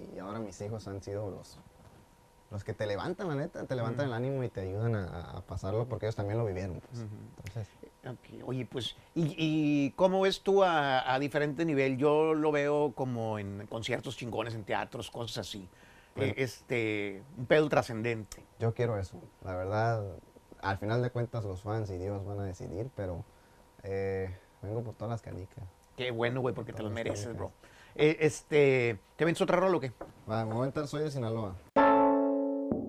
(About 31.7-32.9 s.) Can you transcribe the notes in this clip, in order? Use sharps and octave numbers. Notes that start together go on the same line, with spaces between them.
C#4 A4 C5 E5 A5